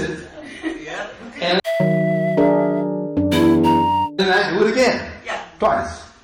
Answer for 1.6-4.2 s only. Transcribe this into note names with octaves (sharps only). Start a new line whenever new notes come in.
E5
D#3 F#3
D4 G#4 A#4
F#2 D4
E2 E4
A#5